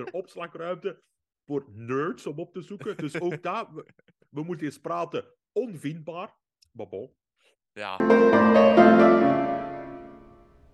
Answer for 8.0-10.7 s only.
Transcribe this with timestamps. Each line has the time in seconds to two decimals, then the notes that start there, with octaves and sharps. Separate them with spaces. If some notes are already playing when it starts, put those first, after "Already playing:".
Already playing: F3 A3 C4
8.10 A#4 C5
8.33 A2 C5 D5
8.54 C#5 D#5
8.77 F3 A3 C4 D#5 F5
8.99 D5 E5
9.21 C#3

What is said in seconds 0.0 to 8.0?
een opslagruimte, voor nerds om op te zoeken. Dus ook daar, we, we moeten eens praten, onvindbaar. Maar bon. Ja.